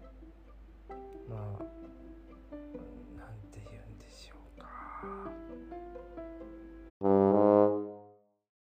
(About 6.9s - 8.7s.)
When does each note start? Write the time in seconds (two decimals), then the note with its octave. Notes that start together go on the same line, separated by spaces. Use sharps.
7.03 G2
7.33 G#2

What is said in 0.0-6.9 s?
まあなんて言うんでしょうか。